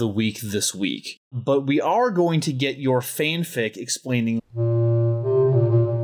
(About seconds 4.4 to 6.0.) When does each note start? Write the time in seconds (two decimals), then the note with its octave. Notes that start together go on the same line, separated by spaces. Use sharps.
4.53 A#2
5.20 C3
5.44 C3
5.53 A#2
5.70 A#2
5.87 A#2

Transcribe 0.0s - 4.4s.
the week this week, but we are going to get your fanfic explaining